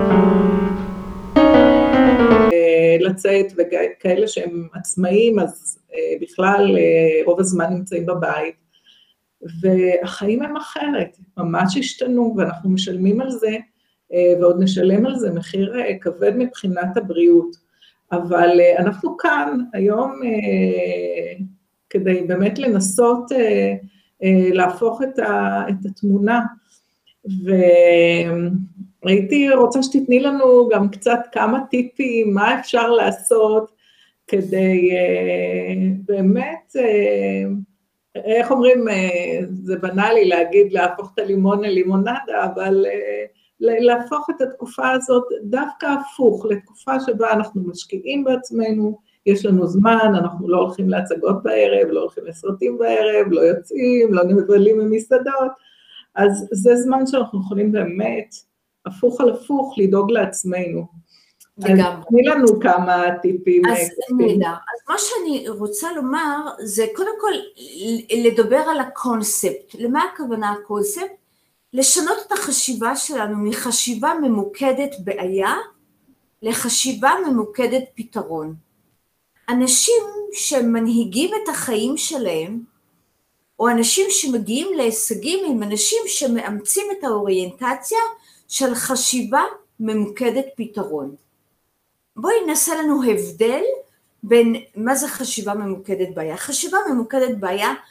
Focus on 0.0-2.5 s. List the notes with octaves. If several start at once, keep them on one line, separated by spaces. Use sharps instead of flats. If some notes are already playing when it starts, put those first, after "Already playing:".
Already playing: G3 A3
F#3 G#3
C#4 D#4
B3 C#4
C4
B3
A#3
A3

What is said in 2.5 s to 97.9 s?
לצאת, וכאלה שהם עצמאים, אז בכלל רוב הזמן נמצאים בבית, והחיים הם אחרת, ממש השתנו, ואנחנו משלמים על זה, ועוד נשלם על זה מחיר כבד מבחינת הבריאות. אבל אנחנו כאן היום כדי באמת לנסות להפוך את התמונה, והייתי רוצה שתתני לנו גם קצת כמה טיפים, מה אפשר לעשות כדי באמת, איך אומרים, זה בנאלי להגיד להפוך את הלימון ללימונדה, אבל להפוך את התקופה הזאת דווקא הפוך, לתקופה שבה אנחנו משקיעים בעצמנו, יש לנו זמן, אנחנו לא הולכים להצגות בערב, לא הולכים לסרטים בערב, לא יוצאים, לא מבלים במסעדות, אז זה זמן שאנחנו יכולים באמת, הפוך על הפוך, לדאוג לעצמנו. לגמרי. תני לנו כמה טיפים. אז נהדר. אז מה שאני רוצה לומר, זה קודם כל לדבר על הקונספט. למה הכוונה הקונספט? לשנות את החשיבה שלנו מחשיבה ממוקדת בעיה לחשיבה ממוקדת פתרון. אנשים שמנהיגים את החיים שלהם, או אנשים שמגיעים להישגים, הם אנשים שמאמצים את האוריינטציה של חשיבה ממוקדת פתרון. בואי נעשה לנו הבדל בין מה זה חשיבה ממוקדת בעיה. חשיבה ממוקדת בעיה